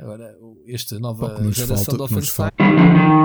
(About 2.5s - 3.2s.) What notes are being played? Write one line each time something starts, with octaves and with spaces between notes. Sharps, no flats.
D#3 G3
D3 F3
D#3